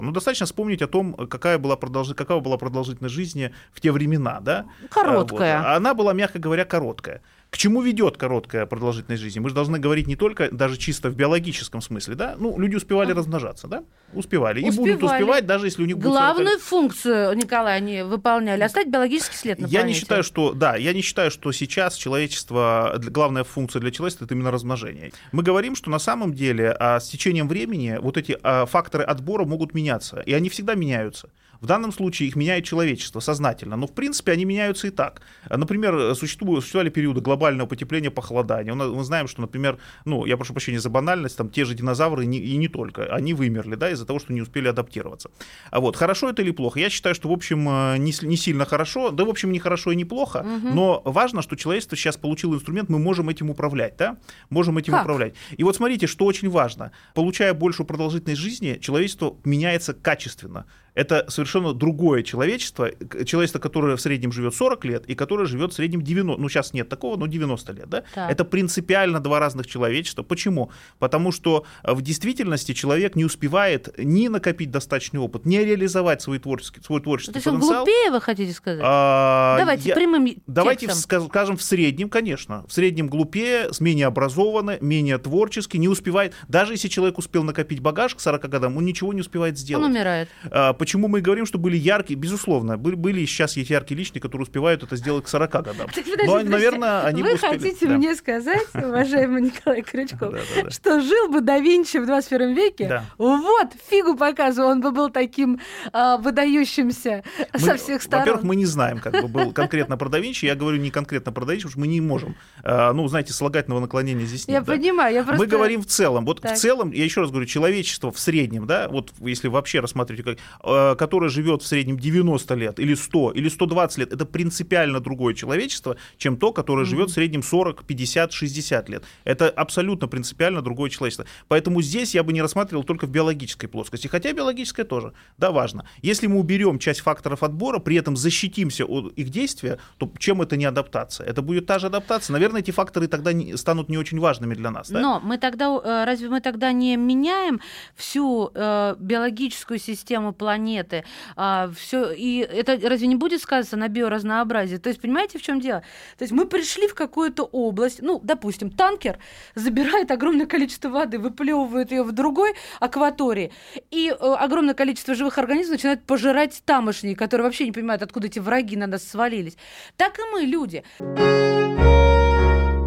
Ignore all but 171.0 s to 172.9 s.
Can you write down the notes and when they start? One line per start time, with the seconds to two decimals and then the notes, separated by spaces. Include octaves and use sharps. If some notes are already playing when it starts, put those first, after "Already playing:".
Already playing: C#3 F#3 C#4
171.17 C#3 F#3 C#4 G#4
171.77 C#2 C#3 F#3 C#4 A#4
172.37 C#2 C#3 F#3 C#4